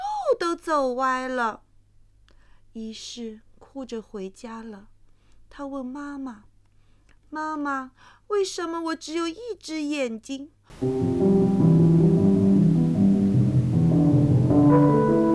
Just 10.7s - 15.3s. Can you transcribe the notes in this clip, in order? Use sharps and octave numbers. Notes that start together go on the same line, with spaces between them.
C3
F2
G3
C3
E3
F2
G3
G2
G2
E3
B3
G2
G2
F1
F1
E2
D3
F1
F1
D3
B4
A3
E4